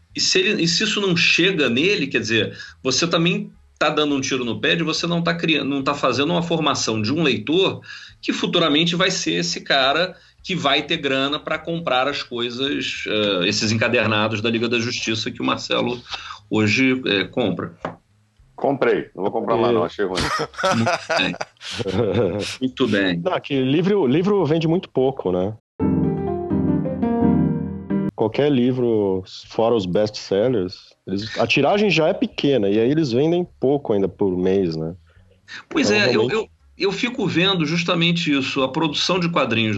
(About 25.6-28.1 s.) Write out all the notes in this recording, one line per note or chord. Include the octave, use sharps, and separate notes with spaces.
F2 D#3 G3 A4
G4
G4
F4
F2 D#3 G3 D#4
D4
C4
A#3
F2 D#3 G3
D#3 G3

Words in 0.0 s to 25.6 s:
E se, ele, e se isso não chega nele, quer dizer, você também está dando um tiro no pé de você não está criando, não tá fazendo uma formação de um leitor que futuramente vai ser esse cara que vai ter grana para comprar as coisas, eh, esses encadernados da Liga da Justiça que o Marcelo hoje eh, compra. Comprei. Não vou comprar mais, não. Achei ruim. Muito bem. Não, que livro, livro vende muito pouco, né?